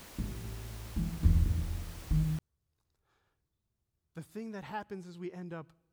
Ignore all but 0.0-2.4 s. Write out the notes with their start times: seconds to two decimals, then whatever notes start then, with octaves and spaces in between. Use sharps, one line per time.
0.19 A1
0.96 E3
1.23 D1 E2
1.46 E2
2.11 D#3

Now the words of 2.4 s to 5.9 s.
the thing that happens is we end up